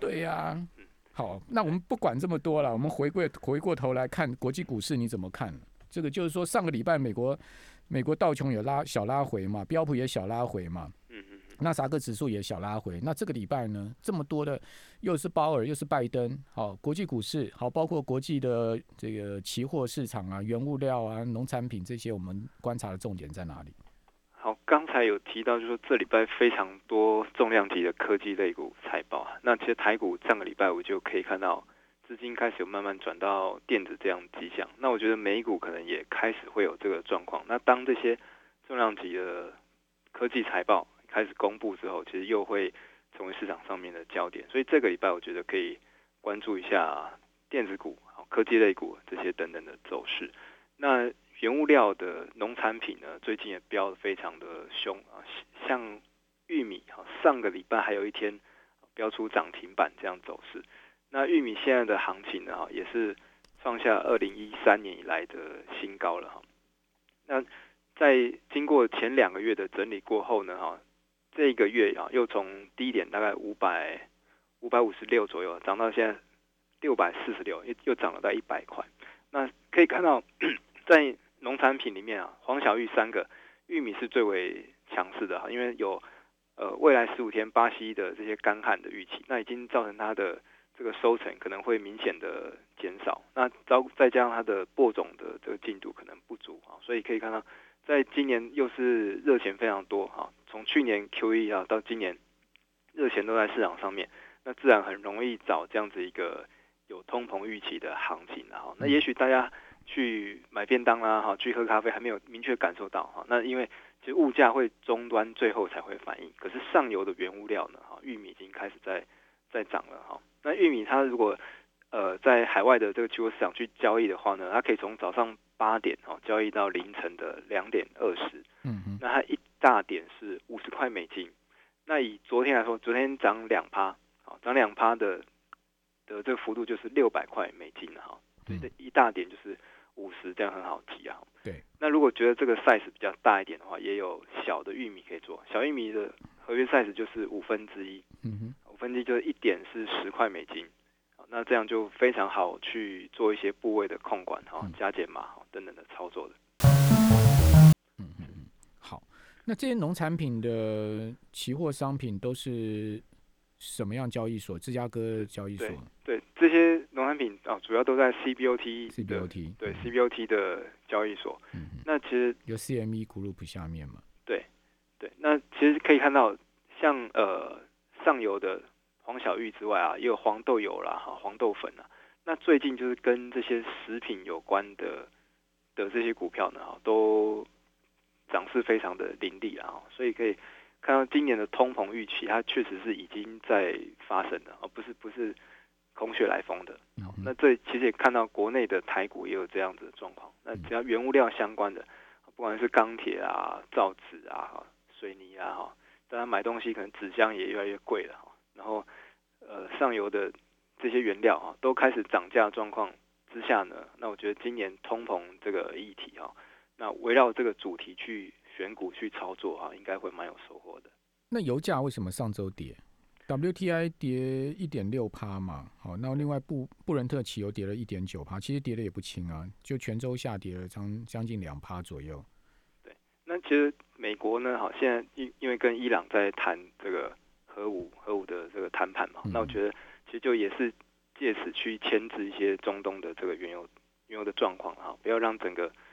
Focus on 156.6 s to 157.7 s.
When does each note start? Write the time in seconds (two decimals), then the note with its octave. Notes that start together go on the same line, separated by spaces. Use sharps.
156.64 C#3
156.91 A3
157.10 A2
157.25 C#3
157.39 D#2
157.54 D#3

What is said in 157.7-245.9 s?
嗯嗯嗯。好，那这些农产品的期货商品都是什么样交易所？芝加哥交易所。对这些农产品啊，主要都在 CBOT CBOT 对 CBOT 的交易所。嗯，那其实有 CME group 下面嘛？对对，那其实可以看到，像呃上游的黄小玉之外啊，也有黄豆油啦、哈黄豆粉啊。那最近就是跟这些食品有关的的这些股票呢，哈，都涨势非常的凌厉啊，所以可以看到今年的通膨预期，它确实是已经在发生了，而不是不是。空穴来风的，那这其实也看到国内的台股也有这样子的状况。那只要原物料相关的，不管是钢铁啊、造纸啊、水泥啊，哈，大家买东西可能纸箱也越来越贵了，哈。然后，呃，上游的这些原料啊，都开始涨价状况之下呢，那我觉得今年通膨这个议题哈，那围绕这个主题去选股去操作哈，应该会蛮有收获的。那油价为什么上周跌？WTI 跌一点六趴嘛，好，那另外布布伦特汽油跌了一点九趴，其实跌的也不轻啊，就全周下跌了将将近两趴左右。对，那其实美国呢，好，现在因因为跟伊朗在谈这个核武核武的这个谈判嘛，嗯、那我觉得其实就也是借此去牵制一些中东的这个原油原油的状况哈，不要让整个